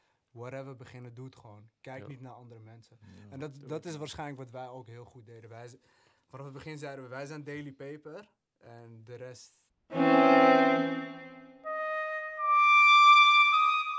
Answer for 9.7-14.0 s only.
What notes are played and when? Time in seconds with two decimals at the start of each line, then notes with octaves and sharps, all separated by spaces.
9.93 E3 C4 C#4
11.66 D#5
12.40 D6
13.53 D#6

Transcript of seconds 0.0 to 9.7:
whatever beginnen, doe het gewoon. Kijk Ja. niet naar andere mensen. Ja. En dat, dat is waarschijnlijk wat wij ook heel goed deden. Wij, vanaf het begin zeiden we, wij zijn Daily Paper en de rest,